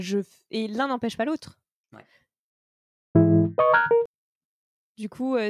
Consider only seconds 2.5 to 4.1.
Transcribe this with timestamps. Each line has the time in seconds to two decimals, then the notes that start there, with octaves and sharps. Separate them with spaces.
3.15 G#2 E3 G#3 E4
3.58 B4 D#5 C#6
3.73 A#5 F6 F#6 G#6
3.91 A#4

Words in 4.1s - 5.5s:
Du coup, euh,